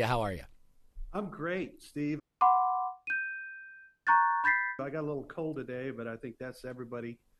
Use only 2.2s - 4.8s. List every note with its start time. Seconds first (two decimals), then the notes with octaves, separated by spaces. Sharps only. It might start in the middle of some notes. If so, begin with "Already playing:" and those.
2.41 F#5 B5 C6 D6
3.07 G6 D#7
4.07 A#5 C#6 F#6 G6 A6
4.44 B5 G6 A6 B6 C7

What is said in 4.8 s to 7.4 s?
I got a little cold today, but I think that's everybody.